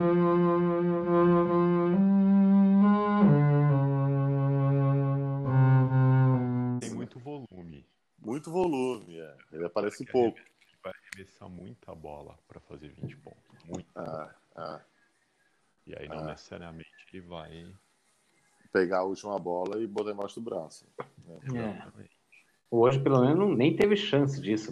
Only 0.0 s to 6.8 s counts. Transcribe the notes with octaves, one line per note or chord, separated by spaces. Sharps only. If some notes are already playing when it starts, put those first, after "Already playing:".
Already playing: F3
F3
F3
G3
G#3
D3
C#3
C3
C3
B2